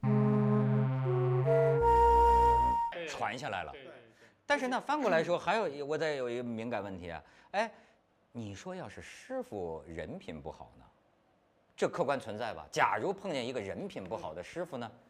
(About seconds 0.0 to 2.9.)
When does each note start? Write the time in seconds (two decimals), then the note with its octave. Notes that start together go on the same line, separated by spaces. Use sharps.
0.03 C3 G#3
1.05 F#4
1.45 C#3 A#4 E5
1.81 B1 A#5